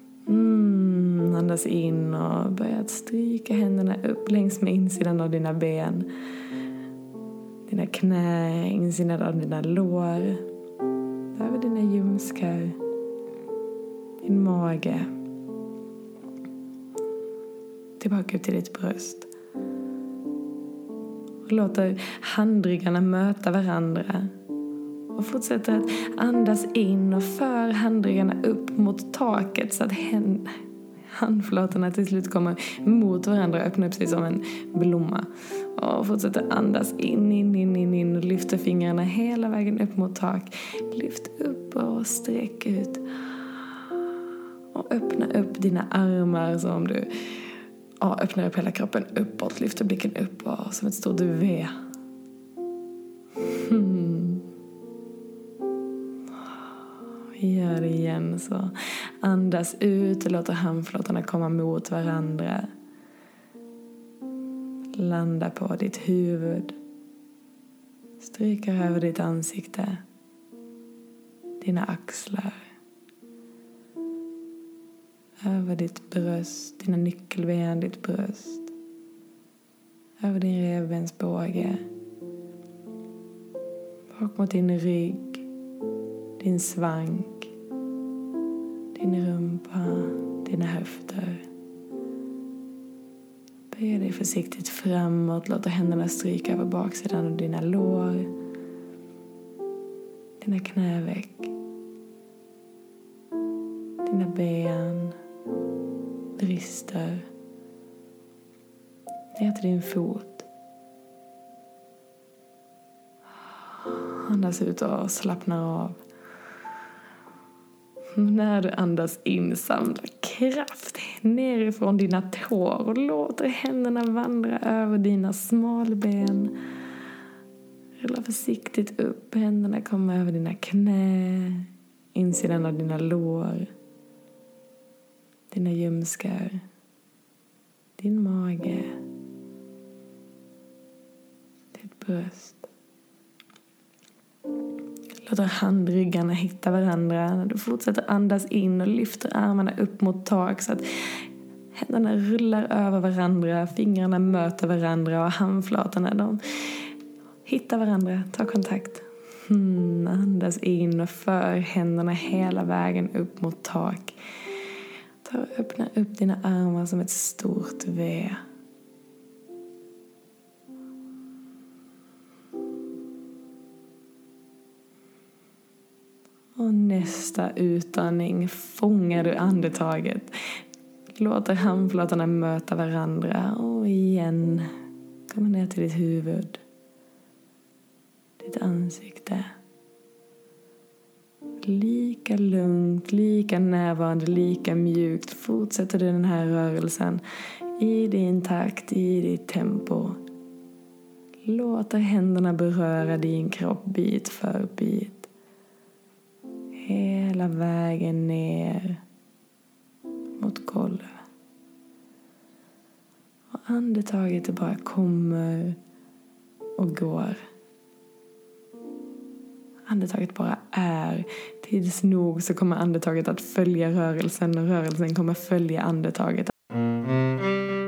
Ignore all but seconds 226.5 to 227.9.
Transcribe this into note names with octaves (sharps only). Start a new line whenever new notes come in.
A#2
C3
G3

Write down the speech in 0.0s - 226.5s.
Andas in och börja stryka händerna upp längs med insidan av dina ben. Dina knä, insidan av dina lår över dina ljumskar, din mage. Tillbaka upp till ditt bröst. Och låter handryggarna möta varandra. Och fortsätter att andas in och för handryggarna upp mot taket så att handflatorna till slut kommer mot varandra och öppnar upp sig som en blomma. Och fortsätter andas in, in, in, in, in och lyfter fingrarna hela vägen upp mot tak. Lyft upp och sträck ut. Och öppna upp dina armar som du ja, öppnar upp hela kroppen uppåt. Lyfter blicken uppåt som ett stort V. så andas ut och låter handflatorna komma mot varandra. Landa på ditt huvud. Stryker över ditt ansikte. Dina axlar. Över ditt bröst, dina nyckelben, ditt bröst. Över din revbensbåge. Bak mot din rygg, din svank, din rumpa, dina höfter. Böj dig försiktigt framåt, låt händerna stryka över baksidan av dina lår, dina knäveck, dina ben, brister, ner till din fot. Andas ut och slappna av. När du andas in, samla kraft nerifrån dina tår och låter händerna vandra över dina smalben. Rulla försiktigt upp, händerna kommer över dina knä, insidan av dina lår, dina ljumskar, din mage, ditt bröst. Låter handryggarna hitta varandra. När du fortsätter andas in och lyfter armarna upp mot tak så att händerna rullar över varandra, fingrarna möter varandra och handflatorna de hittar varandra, tar kontakt. Mm, andas in och för händerna hela vägen upp mot tak. Ta och öppna upp dina armar som ett stort V. nästa utandning fångar du andetaget. Låter handflatorna möta varandra och igen kommer ner till ditt huvud. Ditt ansikte. Lika lugnt, lika närvarande, lika mjukt fortsätter du den här rörelsen i din takt, i ditt tempo. Låter händerna beröra din kropp bit för bit. Hela vägen ner mot golvet. Och andetaget bara kommer och går. Andetaget bara är. Tids nog så kommer andetaget att följa rörelsen och rörelsen kommer följa andetaget.